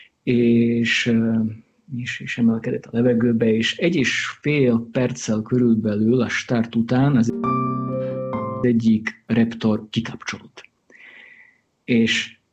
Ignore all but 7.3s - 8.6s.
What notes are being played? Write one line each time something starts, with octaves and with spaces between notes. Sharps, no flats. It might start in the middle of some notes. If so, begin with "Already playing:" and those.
Already playing: G3 A#3
C3 D6
G3
C4
C4
A2 C6